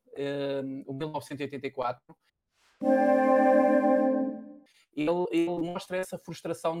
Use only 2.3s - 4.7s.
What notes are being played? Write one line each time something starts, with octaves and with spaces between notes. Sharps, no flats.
A3 C4 D4 C5 D5 G5